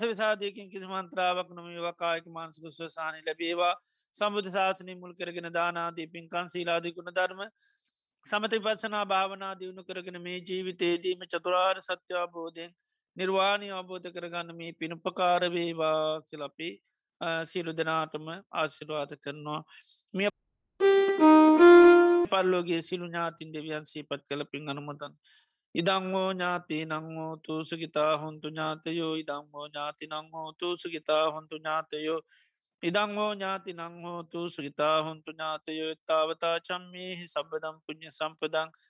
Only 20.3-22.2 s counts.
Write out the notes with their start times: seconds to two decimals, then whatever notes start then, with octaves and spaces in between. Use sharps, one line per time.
20.81 G4
21.20 D#4
21.59 F4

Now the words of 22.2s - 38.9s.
පල්ලෝගේ සිලු ඥාතින් දෙවියන් සීපත් කළ පින් අනුමතන්. ඉදංහෝ ඥාති නංහෝ තුසුගිතා හොන්තු ඥාතයෝ. ඉදංහෝ ඥාති නංහෝ තුසුගිතා හොන්තු ඥාතයෝ. ඉදංහෝ ඥාති නංහෝ තුසුගිතා හොන්තු ඥාතයෝ. එත්තාවතා චම්මේහි සබදම් පුුණ්්‍ය සම්පදං.